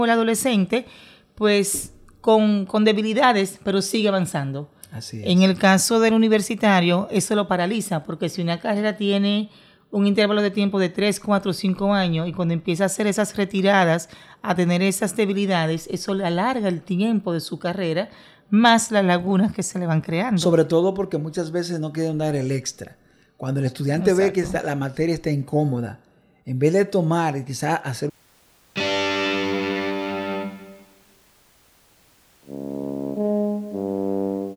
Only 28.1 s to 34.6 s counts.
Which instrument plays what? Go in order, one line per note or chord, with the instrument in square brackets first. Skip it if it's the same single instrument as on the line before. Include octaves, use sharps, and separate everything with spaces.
[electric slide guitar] G3 D4
[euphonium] C#2
G#3
G2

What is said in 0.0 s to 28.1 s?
o el adolescente, pues con, debilidades, pero sigue avanzando. Así En el caso del universitario, eso lo paraliza, porque si una carrera tiene un intervalo de tiempo de 3, 4, 5 años y cuando empieza a hacer esas retiradas, a tener esas debilidades, eso le alarga el tiempo de su carrera, más las lagunas que se le van creando. Sobre todo porque muchas veces no quieren dar el extra. Cuando el estudiante ve que la materia está incómoda, en vez de tomar y quizás hacer